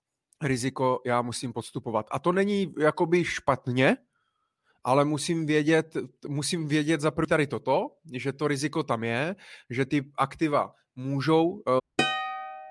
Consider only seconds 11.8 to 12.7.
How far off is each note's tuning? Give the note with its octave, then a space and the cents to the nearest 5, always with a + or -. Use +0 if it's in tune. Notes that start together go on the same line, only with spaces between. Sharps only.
D#5 +0 G5 -45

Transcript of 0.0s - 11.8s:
riziko já musím podstupovat. A to není jakoby špatně, ale musím vědět, musím vědět za tady toto, že to riziko tam je, že ty aktiva můžou uh,